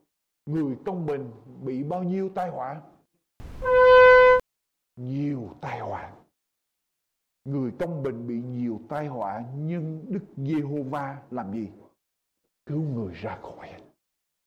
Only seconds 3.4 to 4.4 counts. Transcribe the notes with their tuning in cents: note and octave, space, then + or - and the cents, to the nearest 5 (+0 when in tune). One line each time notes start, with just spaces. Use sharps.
B4 +40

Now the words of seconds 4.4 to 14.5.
Nhiều tai họa. Người công bình bị nhiều tai họa nhưng Đức Giê-hô-va làm gì? Cứu người ra khỏi hết.